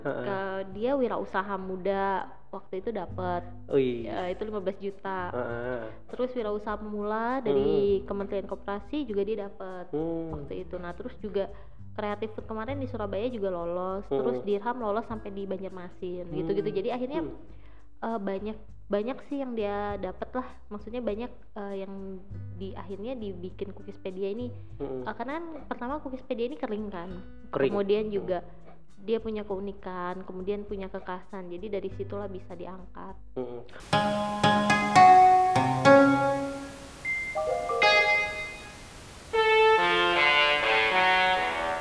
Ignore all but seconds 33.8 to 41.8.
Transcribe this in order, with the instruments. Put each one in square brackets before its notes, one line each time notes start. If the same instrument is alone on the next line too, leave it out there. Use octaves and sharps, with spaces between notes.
[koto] G#3
G#3
G#4
F#4
C3
C#4
[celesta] C7
D#5 G5 D6
B4 C5 F5
A#4 D6
[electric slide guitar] G#4 [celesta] D#5 G#5 G#6
[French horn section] A4
F3
D3
A2
F#3
E2